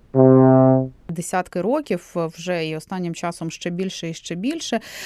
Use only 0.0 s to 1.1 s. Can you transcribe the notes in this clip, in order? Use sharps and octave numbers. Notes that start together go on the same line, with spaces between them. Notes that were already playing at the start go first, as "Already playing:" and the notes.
C3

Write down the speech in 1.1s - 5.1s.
десятки років, вже і останнім часом ще більше і ще більше.